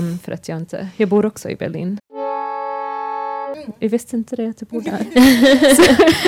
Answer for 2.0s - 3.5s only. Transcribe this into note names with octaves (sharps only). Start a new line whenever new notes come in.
C#4 A4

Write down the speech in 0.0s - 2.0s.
Um, för att jag inte, jag bor också i Berlin.